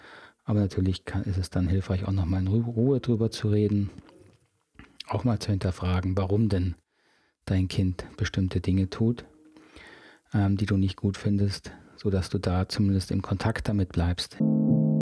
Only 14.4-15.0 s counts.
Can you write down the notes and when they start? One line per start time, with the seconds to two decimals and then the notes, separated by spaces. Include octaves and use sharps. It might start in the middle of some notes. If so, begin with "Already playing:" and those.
Already playing: D#3 A3 C4
14.67 D#3 A3 C4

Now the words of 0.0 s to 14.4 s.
Aber natürlich kann, ist es dann hilfreich, auch nochmal in Ruhe drüber zu reden, auch mal zu hinterfragen, warum denn dein Kind bestimmte Dinge tut ähm, die du nicht gut findest, so dass du da zumindest im Kontakt damit bleibst,